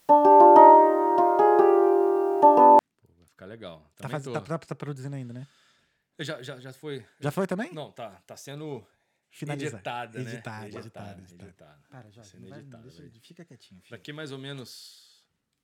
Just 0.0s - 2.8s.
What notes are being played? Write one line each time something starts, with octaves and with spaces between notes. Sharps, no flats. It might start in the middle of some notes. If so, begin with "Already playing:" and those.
D4
G4
F4
D#4
F4
G#4
G4
D4
B3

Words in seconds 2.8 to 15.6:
Pô, vai ficar legal. Tá, faz- tá- tá- tá produzindo ainda, né? Já, já, já foi. Já foi também? Não, tá, tá sendo Finalizado. editada, né? Editada, editada, editada, editada. editada. Para, Jorge. Sendo vai- editada, deixa- velho. fica quietinho. Filho. Daqui mais ou menos,